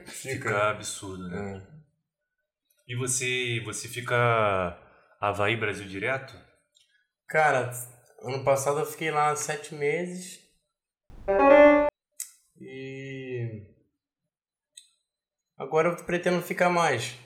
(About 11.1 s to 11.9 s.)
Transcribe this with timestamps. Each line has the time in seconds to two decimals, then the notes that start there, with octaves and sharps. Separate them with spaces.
11.27 G3
11.39 C#4
11.50 D4